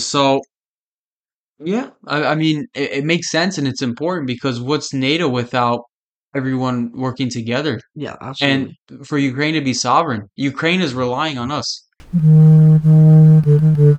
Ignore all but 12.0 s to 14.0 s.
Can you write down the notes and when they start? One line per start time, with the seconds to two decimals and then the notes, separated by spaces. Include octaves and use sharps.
12.13 F3
12.20 D#3
12.83 D#3
13.45 D3
13.60 D#3
13.76 D3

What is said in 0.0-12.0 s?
So, yeah, I, I mean, it, it makes sense and it's important because what's NATO without everyone working together? Yeah, absolutely. And for Ukraine to be sovereign, Ukraine is relying on us.